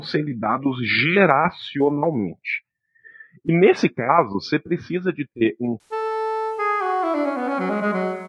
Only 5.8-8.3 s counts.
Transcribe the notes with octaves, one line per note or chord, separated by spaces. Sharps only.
A4
G#4
F#4
E4
D4
C#4
B3
C#4
F#3
G#3
G#3
F#3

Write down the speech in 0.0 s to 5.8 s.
ser lidados geracionalmente. E nesse caso, você precisa de ter um